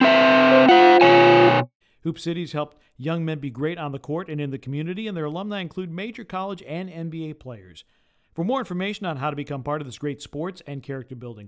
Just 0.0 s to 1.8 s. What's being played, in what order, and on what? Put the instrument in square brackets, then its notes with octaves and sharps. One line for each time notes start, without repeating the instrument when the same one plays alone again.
[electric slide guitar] C4 B4 E5
[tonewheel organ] C5
[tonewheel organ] F4 [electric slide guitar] C5 F#5
[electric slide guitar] B2 C#5 G#5